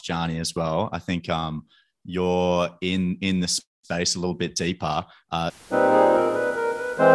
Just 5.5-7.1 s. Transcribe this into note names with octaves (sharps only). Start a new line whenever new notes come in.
A#2 G3 C4 D#4 B4
G#4
A#4
B4
A#4
B4
E3 G#3 C4 C5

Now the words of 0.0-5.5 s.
Johnny as well. I think um, you're in, in the space a little bit deeper. Uh,